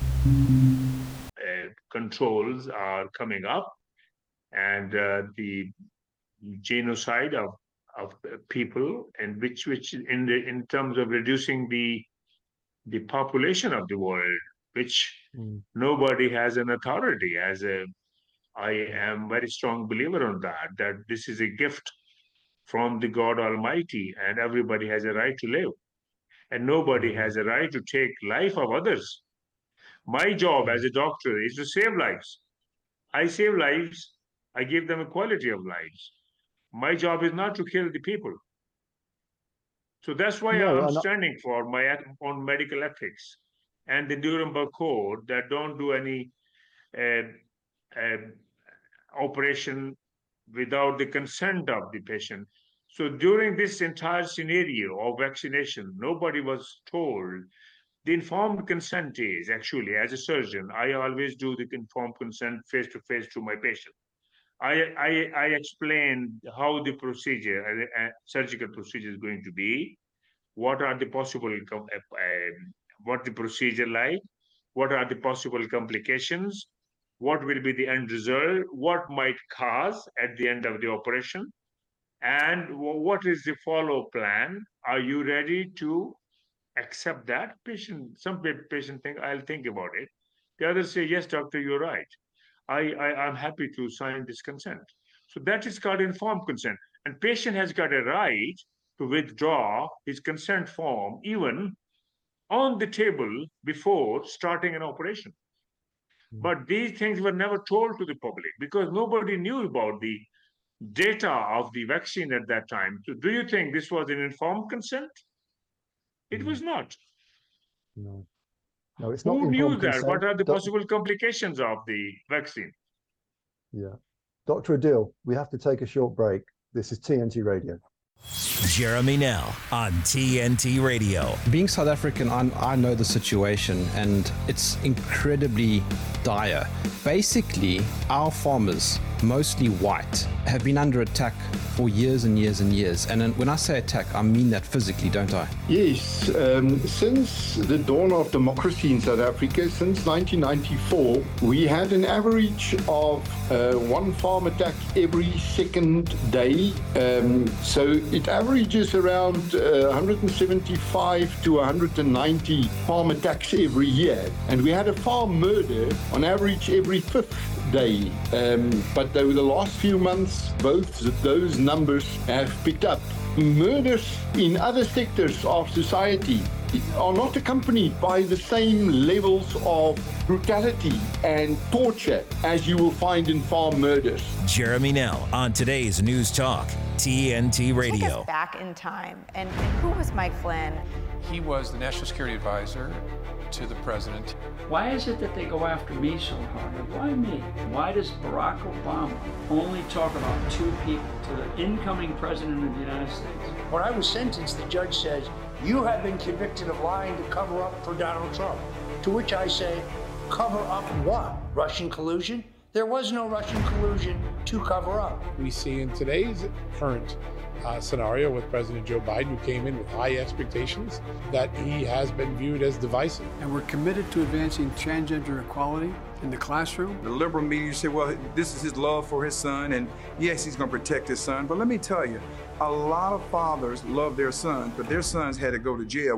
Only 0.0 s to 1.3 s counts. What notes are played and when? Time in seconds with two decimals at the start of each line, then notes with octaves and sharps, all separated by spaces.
0.01 C2
0.25 C3 C#4
0.48 C3 C4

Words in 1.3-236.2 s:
uh, controls are coming up and uh, the genocide of of people and which which in the in terms of reducing the the population of the world which mm. nobody has an authority as a i am very strong believer on that that this is a gift from the God Almighty, and everybody has a right to live. And nobody has a right to take life of others. My job as a doctor is to save lives. I save lives, I give them a quality of lives. My job is not to kill the people. So that's why no, I'm standing for my own medical ethics. and the Nuremberg Code that don't do any uh, uh, operation without the consent of the patient. So during this entire scenario of vaccination, nobody was told. The informed consent is actually, as a surgeon, I always do the informed consent face to face to my patient. I, I, I explain how the procedure, uh, uh, surgical procedure is going to be, what are the possible, uh, um, what the procedure like, what are the possible complications, what will be the end result, what might cause at the end of the operation, and what is the follow plan. Are you ready to accept that? Patient, some patient think, I'll think about it. The others say, yes, doctor, you're right. I, I, I'm happy to sign this consent. So that is called informed consent. And patient has got a right to withdraw his consent form even on the table before starting an operation. Hmm. But these things were never told to the public because nobody knew about the data of the vaccine at that time. So do you think this was an informed consent? It was hmm. not. No. No, it's not. Who knew that? What are the possible complications of the vaccine? Yeah. Dr. Adil, we have to take a short break. This is TNT Radio. Jeremy Nell on TNT Radio. Being South African, I'm, i know the situation and it's incredibly dire. Basically, our farmers, mostly white, have been under attack for years and years and years. And when I say attack, I mean that physically, don't I? Yes. Um, since the dawn of democracy in South Africa, since 1994, we had an average of uh, one farm attack every second day. Um, so it averages around uh, 175 to 190 farm attacks every year. And we had a farm murder on average every fifth day. Um, but over the last few months, both those numbers have picked up. Murders in other sectors of society are not accompanied by the same levels of brutality and torture as you will find in farm murders. Jeremy Nell on today's News Talk, TNT Radio. back in time. And, and who was Mike Flynn? He was the National Security Advisor to the president. Why is it that they go after me so hard? Why me? Why does Barack Obama only talk about two people to the incoming president of the United States? When I was sentenced, the judge says, You have been convicted of lying to cover up for Donald Trump. To which I say, Cover up what? Russian collusion? There was no Russian collusion to cover up. We see in today's current uh, scenario with President Joe Biden, who came in with high expectations, that he has been viewed as divisive. And we're committed to advancing transgender equality in the classroom. The liberal media say, well, this is his love for his son, and yes, he's going to protect his son. But let me tell you, a lot of fathers love their sons, but their sons had to go to jail